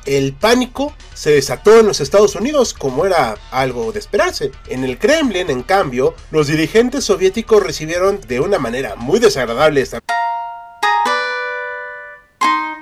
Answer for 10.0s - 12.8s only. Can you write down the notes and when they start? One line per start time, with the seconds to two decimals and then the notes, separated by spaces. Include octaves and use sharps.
10.09 F5 A#5
10.83 G#4 A#5 D#6
11.05 B4 D5
12.41 D#4 G#4 C6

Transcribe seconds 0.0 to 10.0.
El pánico se desató en los Estados Unidos como era algo de esperarse. En el Kremlin, en cambio, los dirigentes soviéticos recibieron de una manera muy desagradable esta